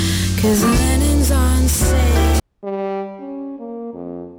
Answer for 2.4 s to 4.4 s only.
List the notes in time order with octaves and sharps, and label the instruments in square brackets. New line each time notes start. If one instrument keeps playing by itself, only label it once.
[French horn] G3
C#4
A#3
F2